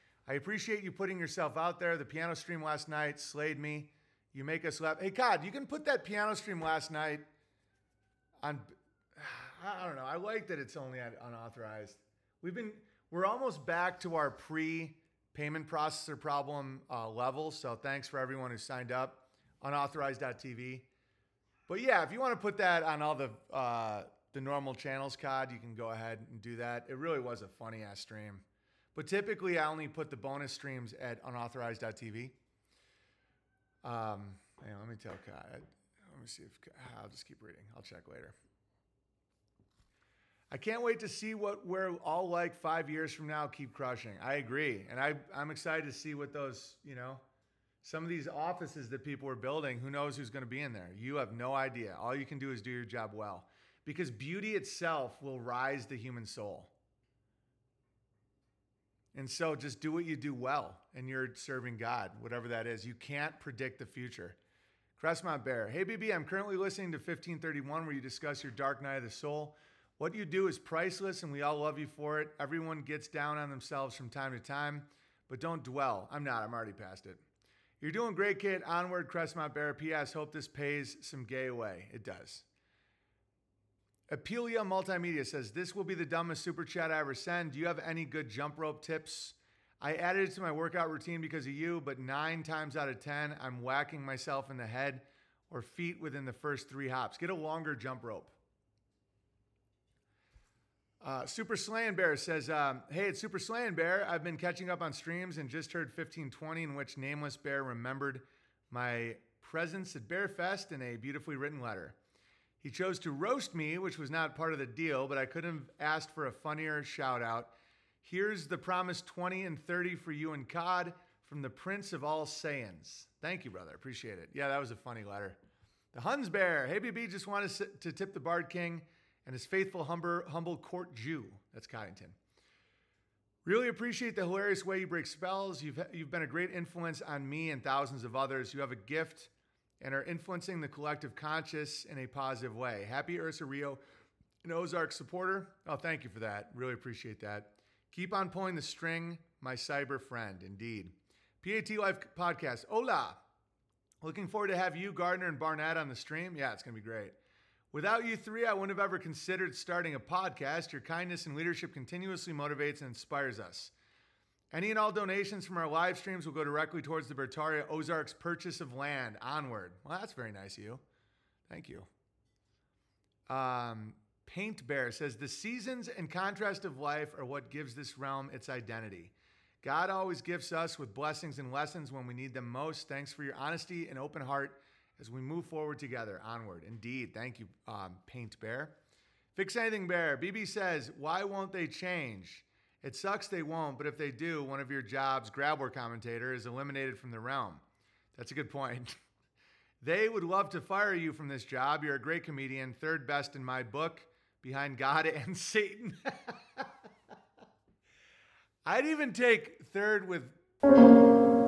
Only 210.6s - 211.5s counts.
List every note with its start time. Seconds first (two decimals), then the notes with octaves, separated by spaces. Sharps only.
210.63 C#4
210.69 C4
210.77 A#3
210.83 C4